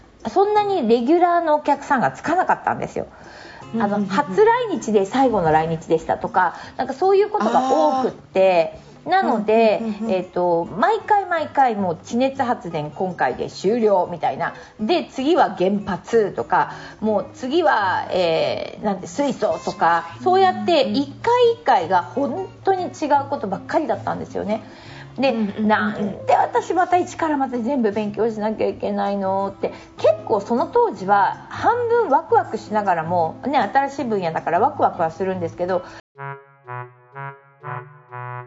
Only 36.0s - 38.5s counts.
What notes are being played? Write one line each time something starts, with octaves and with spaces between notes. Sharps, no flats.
C#3
B2
C#3
B2 D3
B2